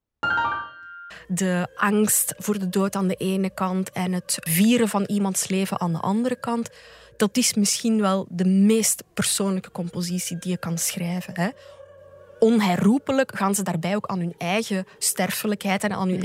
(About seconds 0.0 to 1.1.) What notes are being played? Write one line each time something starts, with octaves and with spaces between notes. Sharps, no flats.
F6
G6
A#5
D6
G6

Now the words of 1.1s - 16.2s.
de angst voor de dood aan de ene kant en het vieren van iemands leven aan de andere kant. Dat is misschien wel de meest persoonlijke compositie die je kan schrijven. Hè? Onherroepelijk gaan ze daarbij ook aan hun eigen sterfelijkheid en aan hun mhm.